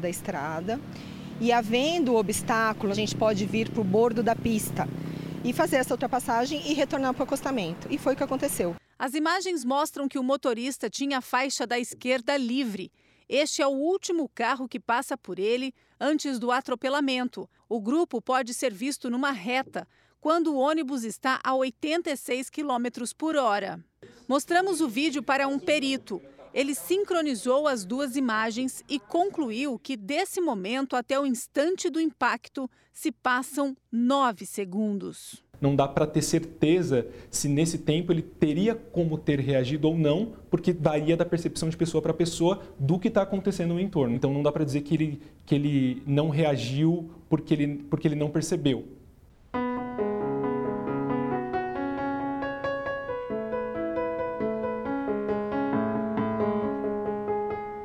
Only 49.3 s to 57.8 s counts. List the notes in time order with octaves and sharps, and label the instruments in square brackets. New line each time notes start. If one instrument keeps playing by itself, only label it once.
[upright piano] B3
B3
G#3
C#3
B3
G#3
C#3
B3
F#4
F#4
C#4
C#4
C#4
C#5
C#5
C#5
B4
A3
B4
E4
B4
B4
A3
B4
C#4
G#3
G#3
C#4
A2
A2
A2
G#3
C#4
G#3
G#3
G#4
G#4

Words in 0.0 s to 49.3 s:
da estrada e, havendo obstáculo, a gente pode vir para o bordo da pista e fazer essa ultrapassagem e retornar para o acostamento. E foi o que aconteceu. As imagens mostram que o motorista tinha a faixa da esquerda livre. Este é o último carro que passa por ele antes do atropelamento. O grupo pode ser visto numa reta, quando o ônibus está a 86 km por hora. Mostramos o vídeo para um perito. Ele sincronizou as duas imagens e concluiu que, desse momento até o instante do impacto, se passam nove segundos. Não dá para ter certeza se nesse tempo ele teria como ter reagido ou não, porque varia da percepção de pessoa para pessoa do que está acontecendo no entorno. Então não dá para dizer que ele, que ele não reagiu porque ele, porque ele não percebeu